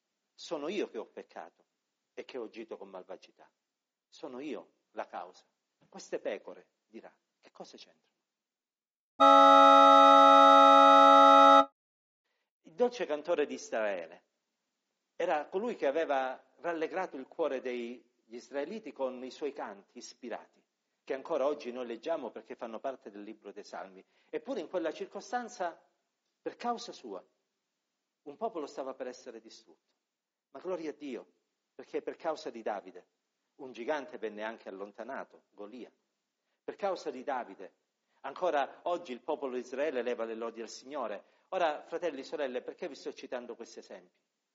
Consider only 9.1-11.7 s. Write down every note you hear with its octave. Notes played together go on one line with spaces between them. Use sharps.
C#4 E5 D#6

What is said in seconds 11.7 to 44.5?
il dolce cantore di Israele. Era colui che aveva rallegrato il cuore degli israeliti con i suoi canti ispirati, che ancora oggi noi leggiamo perché fanno parte del libro dei Salmi. Eppure in quella circostanza, per causa sua, un popolo stava per essere distrutto. Ma gloria a Dio, perché per causa di Davide un gigante venne anche allontanato, Golia. Per causa di Davide Ancora oggi il popolo di Israele leva le lodi al Signore. Ora, fratelli e sorelle, perché vi sto citando questi esempi?